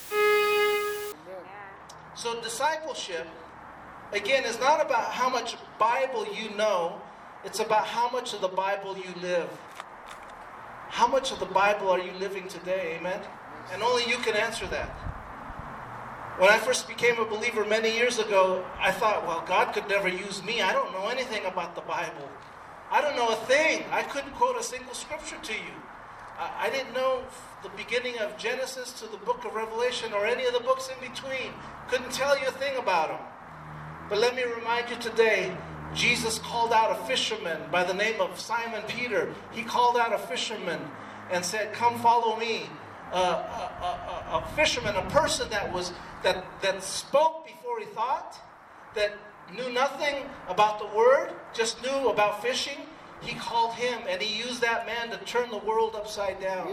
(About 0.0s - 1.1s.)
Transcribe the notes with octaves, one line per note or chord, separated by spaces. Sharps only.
G#4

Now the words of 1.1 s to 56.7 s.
Yeah. So, discipleship, again, it's not about how much Bible you know, it's about how much of the Bible you live. How much of the Bible are you living today? Amen? And only you can answer that. When I first became a believer many years ago, I thought, well, God could never use me. I don't know anything about the Bible. I don't know a thing. I couldn't quote a single scripture to you. I didn't know the beginning of Genesis to the book of Revelation or any of the books in between. Couldn't tell you a thing about them. But let me remind you today Jesus called out a fisherman by the name of Simon Peter. He called out a fisherman and said, Come follow me. Uh, a, a, a, fisherman, a person that was that that spoke before he thought, that knew nothing about the word, just knew about fishing. He called him and he used that man to turn the world upside down.